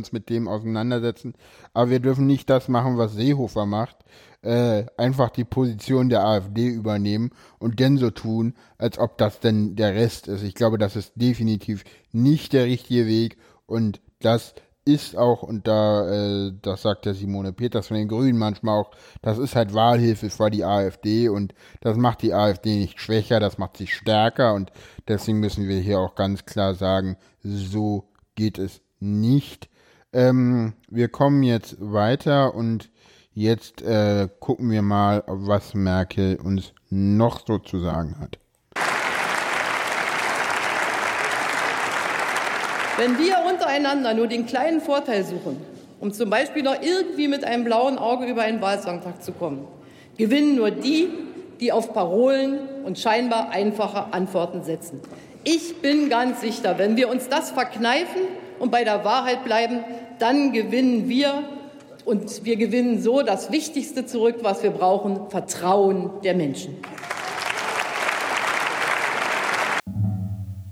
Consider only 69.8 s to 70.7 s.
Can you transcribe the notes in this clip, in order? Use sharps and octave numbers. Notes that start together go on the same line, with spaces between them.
F#2
G#2
F#2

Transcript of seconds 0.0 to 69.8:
uns mit dem auseinandersetzen, aber wir dürfen nicht das machen, was Seehofer macht. Äh, einfach die Position der AfD übernehmen und dann so tun, als ob das denn der Rest ist. Ich glaube, das ist definitiv nicht der richtige Weg und das ist auch, und da, äh, das sagt der Simone Peters von den Grünen manchmal auch, das ist halt Wahlhilfe für die AfD und das macht die AfD nicht schwächer, das macht sie stärker und deswegen müssen wir hier auch ganz klar sagen, so geht es nicht. Ähm, wir kommen jetzt weiter und jetzt äh, gucken wir mal, was Merkel uns noch so zu sagen hat. Wenn wir untereinander nur den kleinen Vorteil suchen, um zum Beispiel noch irgendwie mit einem blauen Auge über einen Wahlsonntag zu kommen, gewinnen nur die, die auf Parolen und scheinbar einfache Antworten setzen. Ich bin ganz sicher, wenn wir uns das verkneifen und bei der Wahrheit bleiben, dann gewinnen wir und wir gewinnen so das Wichtigste zurück, was wir brauchen, Vertrauen der Menschen.